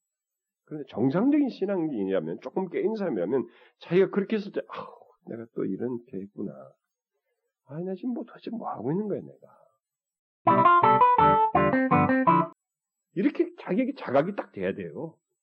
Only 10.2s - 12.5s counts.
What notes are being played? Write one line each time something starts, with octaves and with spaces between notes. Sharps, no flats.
C2 B2 G3 E4
E4
F4
C2 B2 G3 A4
B4
E2 D3 G3 A4
E2 D3 G3 F4
C4
G2 D3 F3 B3
C4
D3 F3 E4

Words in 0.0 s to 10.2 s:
그런데 정상적인 신앙인이라면 조금 깨인 사람이라면 자기가 그렇게 했을 때, 아, 내가 또 이런 게 있구나. 아, 나 지금 뭐 도대체 뭐 하고 있는 거야, 내가.